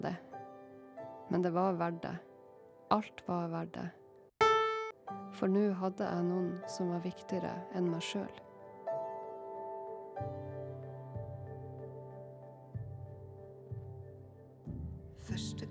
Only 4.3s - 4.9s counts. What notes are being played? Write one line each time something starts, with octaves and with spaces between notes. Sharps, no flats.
A4